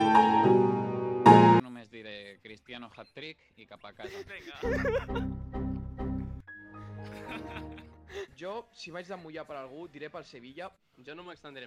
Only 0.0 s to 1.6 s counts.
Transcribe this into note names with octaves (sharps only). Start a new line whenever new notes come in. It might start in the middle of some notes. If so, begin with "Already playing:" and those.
Already playing: A2 G5 A5
G#5 A#5
B2 G3
A#2 F3 G#3 G#5 A#5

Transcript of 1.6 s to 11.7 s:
només diré Cristiano hat-trick i cap a casa. Vinga! Jo, si vaig de mullar per algú, diré pel Sevilla. Jo no m'extendré